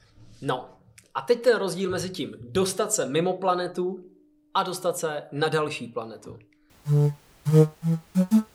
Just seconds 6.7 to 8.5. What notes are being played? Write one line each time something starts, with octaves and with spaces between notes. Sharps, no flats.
D3
D3
D#3
E3
F#3
A3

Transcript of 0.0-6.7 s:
No, a teď ten rozdíl mezi tím dostat se mimo planetu a dostat se na další planetu.